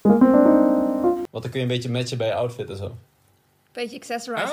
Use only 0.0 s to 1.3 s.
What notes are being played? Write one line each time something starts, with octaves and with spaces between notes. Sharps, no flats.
G#3
A#3
C4
D4
D#4
F4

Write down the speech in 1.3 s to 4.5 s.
Want dan kun je een beetje matchen bij je outfit en zo. beetje accessorize.